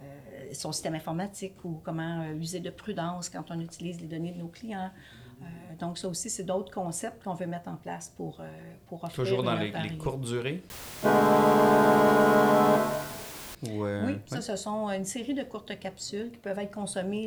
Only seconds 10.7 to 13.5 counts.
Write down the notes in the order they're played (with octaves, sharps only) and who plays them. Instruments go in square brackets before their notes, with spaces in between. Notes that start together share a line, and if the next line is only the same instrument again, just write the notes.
[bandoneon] B2 D3 G#3 A3